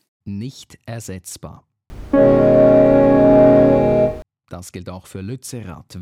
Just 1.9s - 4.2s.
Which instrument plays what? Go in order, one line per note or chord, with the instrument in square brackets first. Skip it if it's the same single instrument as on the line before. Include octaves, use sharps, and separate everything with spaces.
[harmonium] B2 D#3 G#3 [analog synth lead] C#4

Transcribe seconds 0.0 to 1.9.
nicht ersetzbar.